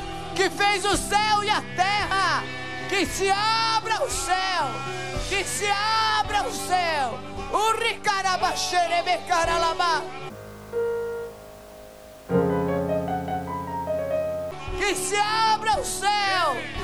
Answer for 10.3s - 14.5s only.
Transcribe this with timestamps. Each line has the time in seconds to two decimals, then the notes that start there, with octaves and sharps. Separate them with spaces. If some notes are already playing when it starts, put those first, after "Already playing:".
Already playing: G#1 G#2
10.73 A#4
12.29 F2 C#3 F3 G#3 A#4
12.50 B4
12.68 C#5
12.89 D#5
13.08 F#5
13.28 F#5
13.47 B5
13.67 A#5
13.87 D#5
13.98 C#5
14.11 D#5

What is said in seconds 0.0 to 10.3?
que fez o céu e a terra. Que se abra o céu! Que se abra o céu! O ricarabaxerebecaralabá!